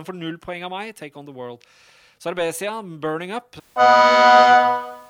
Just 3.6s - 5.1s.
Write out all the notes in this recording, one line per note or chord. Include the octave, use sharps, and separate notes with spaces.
B3 D#5 F#5